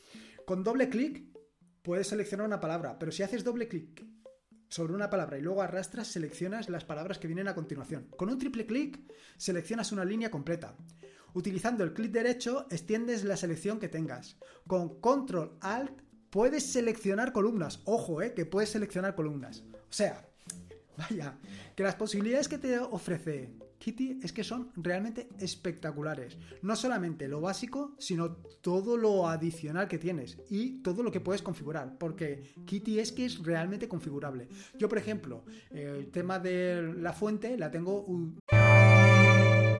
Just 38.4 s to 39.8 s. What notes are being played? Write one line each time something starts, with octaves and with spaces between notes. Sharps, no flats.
A2 G3 D5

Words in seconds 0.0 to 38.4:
Con doble clic puedes seleccionar una palabra, pero si haces doble clic sobre una palabra y luego arrastras, seleccionas las palabras que vienen a continuación. Con un triple clic seleccionas una línea completa. Utilizando el clic derecho extiendes la selección que tengas. Con control alt puedes seleccionar columnas. Ojo, eh, que puedes seleccionar columnas. O sea, vaya, que las posibilidades que te ofrece Kitty es que son realmente espectaculares. No solamente lo básico, sino todo lo adicional que tienes y todo lo que puedes configurar, porque Kitty es que es realmente configurable. Yo, por ejemplo, el tema de la fuente la tengo